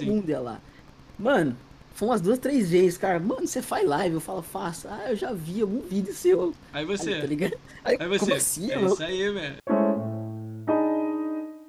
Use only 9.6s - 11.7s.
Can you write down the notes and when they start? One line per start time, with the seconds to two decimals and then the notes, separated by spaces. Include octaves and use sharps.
9.67 G#3 A3 C#4 E4 C5 C#5
9.96 A2
10.67 D4 D#4 G#4 D#5 A5 B5